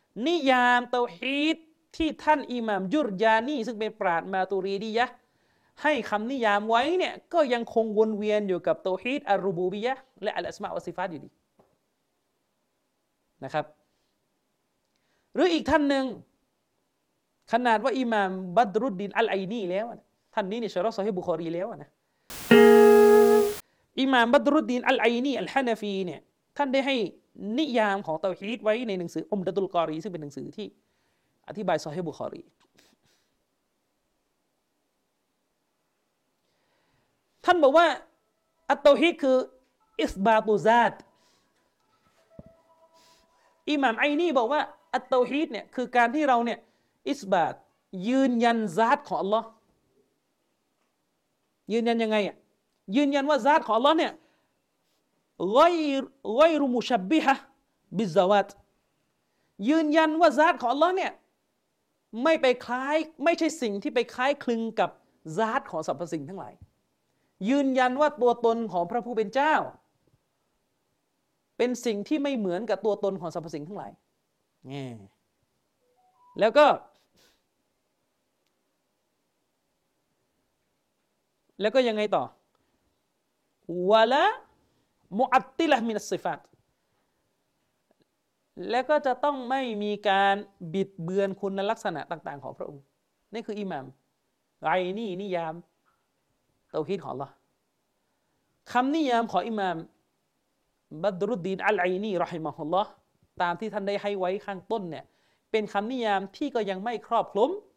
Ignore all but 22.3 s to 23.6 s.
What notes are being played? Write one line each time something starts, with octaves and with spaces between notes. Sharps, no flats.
A#3 G#4